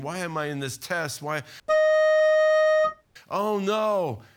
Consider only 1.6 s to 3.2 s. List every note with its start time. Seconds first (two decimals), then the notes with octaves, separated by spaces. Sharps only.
1.69 D#5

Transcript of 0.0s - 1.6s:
Why am I in this test? Why?